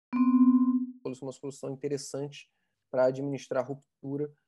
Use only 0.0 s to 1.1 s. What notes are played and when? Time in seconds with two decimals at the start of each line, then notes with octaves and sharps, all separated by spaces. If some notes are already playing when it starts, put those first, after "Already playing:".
0.13 B3 C4